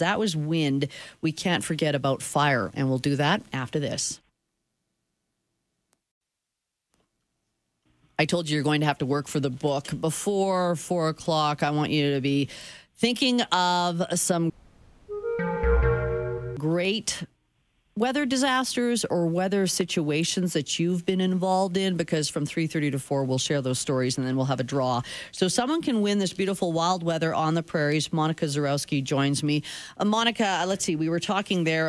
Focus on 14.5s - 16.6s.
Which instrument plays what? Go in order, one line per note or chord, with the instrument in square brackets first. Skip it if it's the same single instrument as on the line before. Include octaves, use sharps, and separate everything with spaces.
[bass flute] G#4
A#4
[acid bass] F3
B1
B2